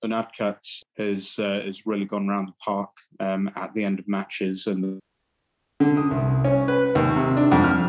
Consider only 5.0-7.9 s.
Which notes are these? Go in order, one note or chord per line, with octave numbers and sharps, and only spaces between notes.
D3
D#6
C2
C#4
B4
D#2
C3
D4
F2
F6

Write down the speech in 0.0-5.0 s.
Unadkat has uh, has really gone around the park um, at the end of matches, and